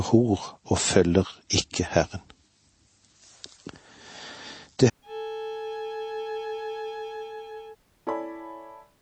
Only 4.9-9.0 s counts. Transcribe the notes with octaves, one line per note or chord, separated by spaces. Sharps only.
A4 G#5
E4 A4 C#5 D5 G#5 B5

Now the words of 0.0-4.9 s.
hor og følger ikke Herren. Det